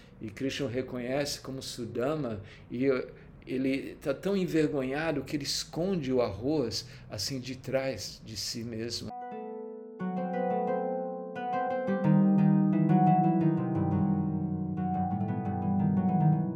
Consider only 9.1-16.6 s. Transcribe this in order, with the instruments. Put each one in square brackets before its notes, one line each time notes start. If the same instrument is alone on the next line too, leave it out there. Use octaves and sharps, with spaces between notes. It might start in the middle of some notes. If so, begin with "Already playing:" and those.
Already playing: [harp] B3
B4
A3 A4
F#3 F#4
C4 C5
B3 B4
A3 A4
C4 C5
B3 B4
C4 C5
C4 C5
G3 G4
D#3 D#4
D#3 D#4
E3 E4
F#3 F#4
E3 E4
E3 E4
D#3 D#4
C3 C4
G2 G3
F#2 F#3
F#2 F#3
G2 G3
A2 A3
A3
B2 B3
G2 G3
E3
D#3
F#3
E3
D#3
E3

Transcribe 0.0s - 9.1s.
e Krishna o reconhece como Sudama, e ele está tão envergonhado que ele esconde o arroz assim de trás de si mesmo,